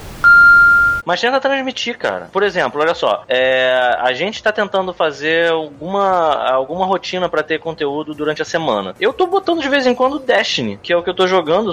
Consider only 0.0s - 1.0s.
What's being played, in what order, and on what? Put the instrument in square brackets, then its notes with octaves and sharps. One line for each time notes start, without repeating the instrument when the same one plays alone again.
[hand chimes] F6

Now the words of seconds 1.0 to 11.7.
Mas tenta transmitir, cara. Por exemplo, olha só, é, a gente tá tentando fazer ter alguma, alguma rotina pra ter conteúdo durante a semana. Eu tô botando de vez em quando Destiny, que é o que eu tô jogando,